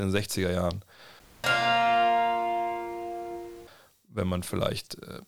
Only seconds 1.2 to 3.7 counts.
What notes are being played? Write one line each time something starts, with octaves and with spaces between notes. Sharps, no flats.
A#3 F4